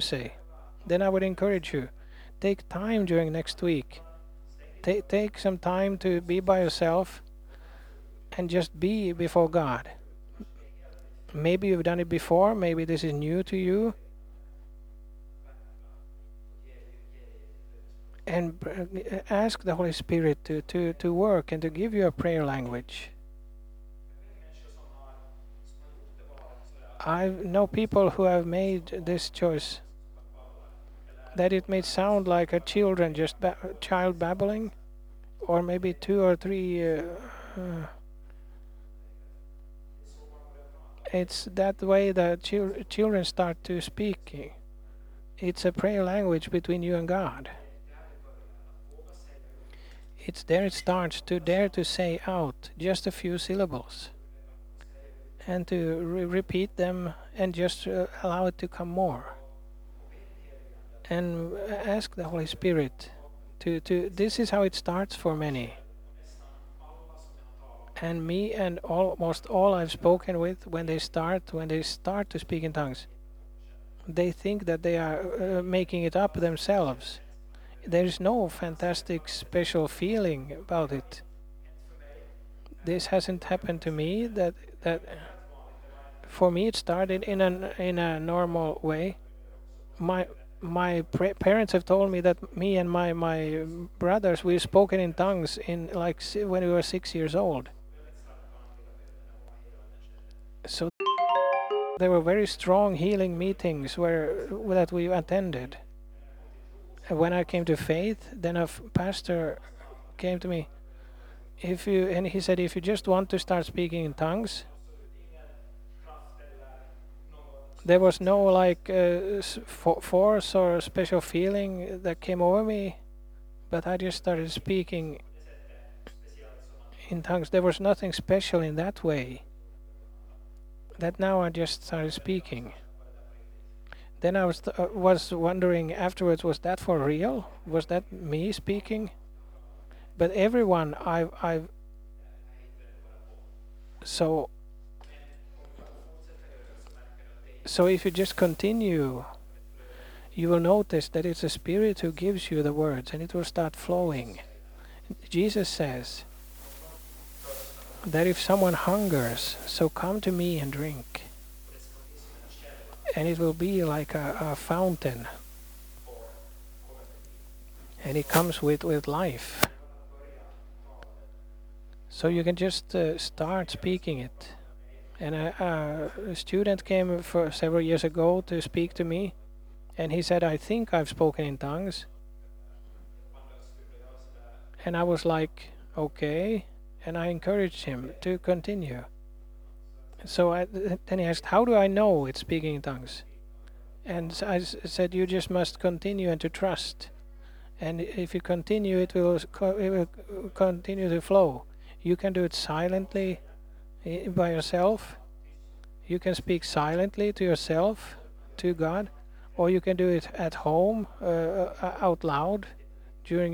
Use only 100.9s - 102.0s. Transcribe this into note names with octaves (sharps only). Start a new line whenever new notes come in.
G4
C6
F5
A#5
C#5
G5
G#4